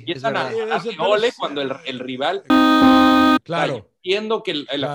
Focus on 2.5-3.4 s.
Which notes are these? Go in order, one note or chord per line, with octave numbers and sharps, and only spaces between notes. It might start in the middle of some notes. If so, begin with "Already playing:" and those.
Already playing: C4 D#4
C4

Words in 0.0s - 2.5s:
Empiezan a, a gole cuando el, el, rival.